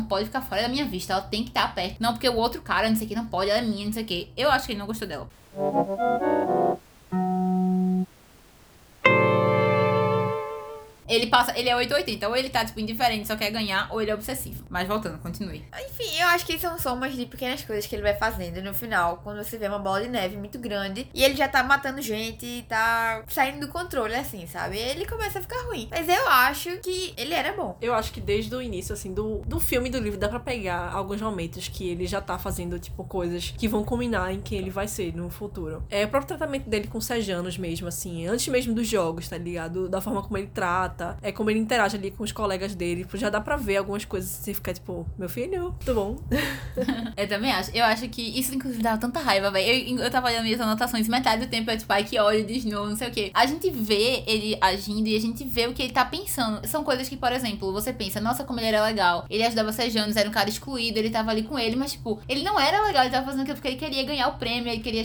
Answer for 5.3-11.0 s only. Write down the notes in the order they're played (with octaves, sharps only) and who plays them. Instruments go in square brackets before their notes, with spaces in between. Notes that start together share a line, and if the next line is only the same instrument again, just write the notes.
[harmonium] D3 G3
C#3 E3 F3 G#3 C#4
G3
D2 B3 F5
G2 D4 D#4 F#4 C#5 F#5
C#3 F3 G3 B3 F4 F#4
[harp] F#3
[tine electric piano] A2 C3 F#3 [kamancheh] A4 D5 [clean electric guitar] C5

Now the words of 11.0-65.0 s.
Ele passa, ele é 880, ou ele tá, tipo, indiferente, só quer ganhar, ou ele é obsessivo. Mas voltando, continue. Enfim, eu acho que são somas de pequenas coisas que ele vai fazendo. No final, quando você vê uma bola de neve muito grande e ele já tá matando gente tá saindo do controle, assim, sabe? Ele começa a ficar ruim. Mas eu acho que ele era bom. Eu acho que desde o início, assim, do, do filme e do livro, dá pra pegar alguns momentos que ele já tá fazendo, tipo, coisas que vão culminar em quem ele vai ser no futuro. É o próprio tratamento dele com os Sejanos mesmo, assim, antes mesmo dos jogos, tá ligado? Da forma como ele trata, é como ele interage ali com os colegas dele. Tipo, já dá pra ver algumas coisas assim, ficar, tipo, meu filho, tudo bom. eu também acho. Eu acho que isso, inclusive, dava tanta raiva, velho. Eu, eu tava olhando minhas anotações, metade do tempo é tipo, ai, que ódio de Snow, não sei o quê. A gente vê ele agindo e a gente vê o que ele tá pensando. São coisas que, por exemplo, você pensa, nossa, como ele era legal. Ele ajudava Sejanos, era um cara excluído, ele tava ali com ele, mas, tipo, ele não era legal, ele tava fazendo aquilo porque ele queria ganhar o prêmio, ele queria